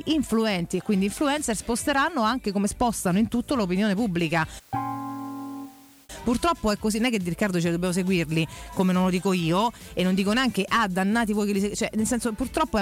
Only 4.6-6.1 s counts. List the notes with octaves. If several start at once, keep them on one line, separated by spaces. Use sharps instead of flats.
A#2 C#4 G5 G#5 C6